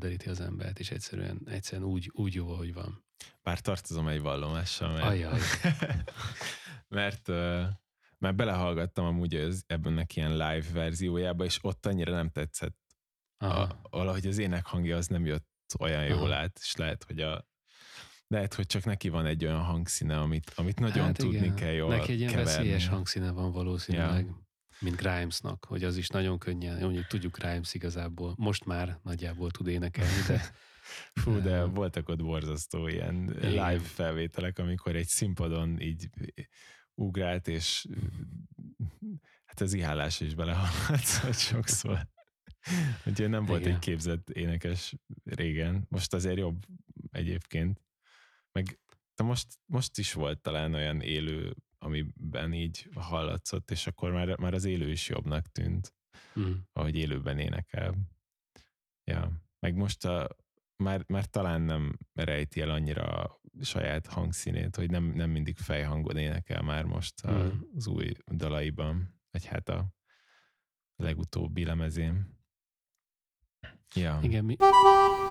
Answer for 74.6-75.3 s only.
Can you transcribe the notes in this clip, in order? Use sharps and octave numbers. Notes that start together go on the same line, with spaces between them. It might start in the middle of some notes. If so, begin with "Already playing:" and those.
G4
B5
G4